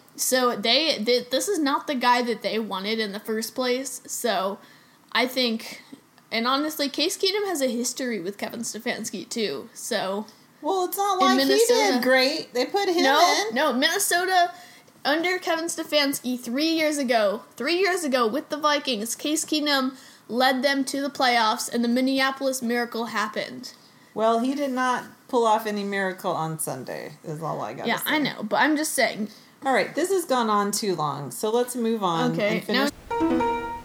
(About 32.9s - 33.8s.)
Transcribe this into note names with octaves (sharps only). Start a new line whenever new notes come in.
A#4
E4
B3
A#4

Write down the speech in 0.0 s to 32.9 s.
So they, this is not the guy that they wanted in the first place. So I think and honestly Case Keenum has a history with Kevin Stefanski too. So Well, it's not like he did great. They put him no, in. no, Minnesota under Kevin Stefanski three years ago, three years ago with the Vikings, Case Keenum led them to the playoffs, and the Minneapolis Miracle happened. Well, he did not pull off any miracle on Sunday. Is all I got. Yeah. I know, but I'm just saying. All right, this has gone on too long, so let's move on Okay, and finish